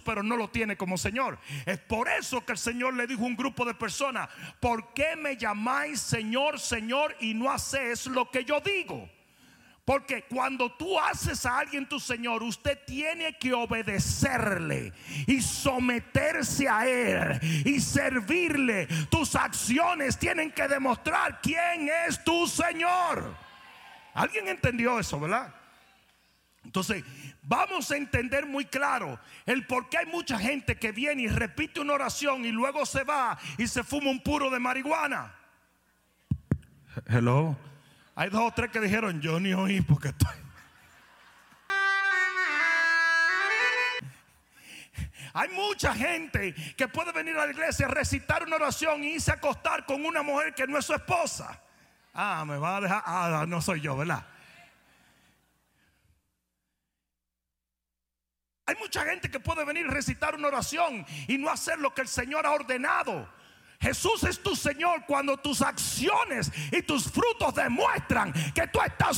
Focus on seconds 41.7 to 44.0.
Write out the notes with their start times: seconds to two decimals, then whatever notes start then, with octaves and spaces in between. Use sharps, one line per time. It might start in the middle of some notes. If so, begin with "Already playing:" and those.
Already playing: G4
42.02 G4
42.11 F#4
42.35 F#4
42.48 D4
42.60 E4
43.29 F#4
43.40 G4
43.49 A4
43.60 B4
43.71 A4
43.76 B4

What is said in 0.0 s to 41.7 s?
pero no lo tiene como Señor. Es por eso que el Señor le dijo a un grupo de personas: ¿Por qué me llamáis Señor, Señor y no hacéis lo que yo digo? Porque cuando tú haces a alguien tu Señor, usted tiene que obedecerle y someterse a Él y servirle. Tus acciones tienen que demostrar quién es tu Señor. ¿Alguien entendió eso, verdad? Entonces, vamos a entender muy claro el por qué hay mucha gente que viene y repite una oración y luego se va y se fuma un puro de marihuana. Hello. Hay dos o tres que dijeron, yo ni oí porque estoy...